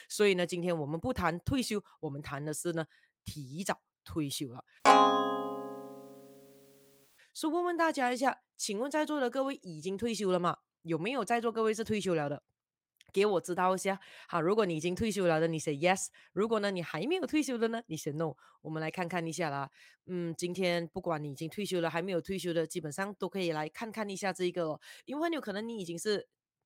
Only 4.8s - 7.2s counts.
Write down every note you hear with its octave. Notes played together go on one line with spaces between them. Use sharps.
C#3 G#3 C4 G#4